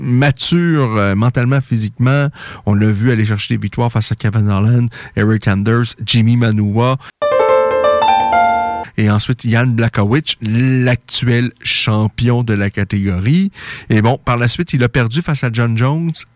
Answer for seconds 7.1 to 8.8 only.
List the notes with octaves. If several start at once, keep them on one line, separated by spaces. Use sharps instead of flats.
D5
C5
A4
C5
C5
D5
A5
G5
G5
F5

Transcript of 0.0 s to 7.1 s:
mature euh, mentalement, physiquement. On l'a vu aller chercher des victoires face à Kevin Holland, Eric Anders, Jimmy Manua